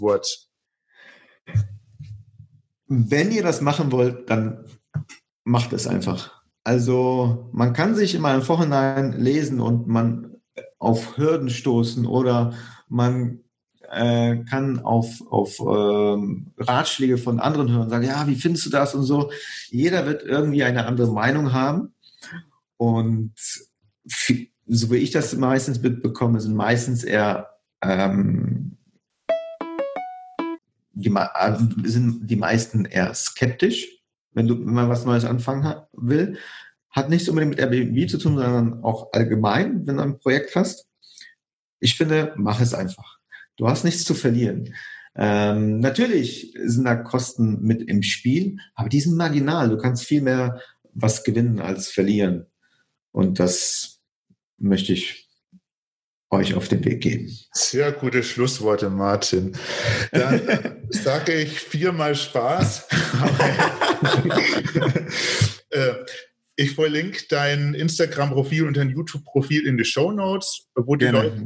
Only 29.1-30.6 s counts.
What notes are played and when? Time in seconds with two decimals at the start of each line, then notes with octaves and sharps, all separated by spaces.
29.29 E5
29.61 E4
29.79 C#5
29.96 F#5
30.39 E4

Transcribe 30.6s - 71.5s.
die, äh, sind die meisten eher skeptisch, wenn du wenn man was Neues anfangen will. Hat nichts unbedingt mit Airbnb zu tun, sondern auch allgemein, wenn du ein Projekt hast. Ich finde, mach es einfach. Du hast nichts zu verlieren. Ähm, natürlich sind da Kosten mit im Spiel, aber die sind marginal. Du kannst viel mehr was gewinnen als verlieren. Und das möchte ich euch auf den Weg gehen. Sehr gute Schlussworte, Martin. Dann sage ich viermal Spaß. Äh, ich verlinke dein Instagram-Profil und dein YouTube-Profil in die Show Notes, wo die Gerne, Leute